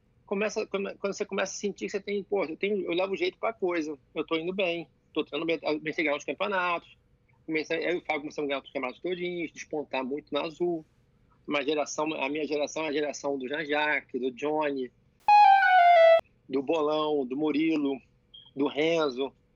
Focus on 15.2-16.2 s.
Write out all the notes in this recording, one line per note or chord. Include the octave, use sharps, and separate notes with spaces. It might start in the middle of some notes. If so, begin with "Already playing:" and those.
G#5
G5
F#5
F5
E5